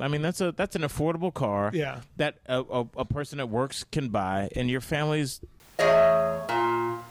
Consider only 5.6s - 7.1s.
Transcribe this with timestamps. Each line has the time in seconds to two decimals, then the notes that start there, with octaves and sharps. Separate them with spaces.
5.79 E2 A3 G#4 C#5 D#5
6.49 A#2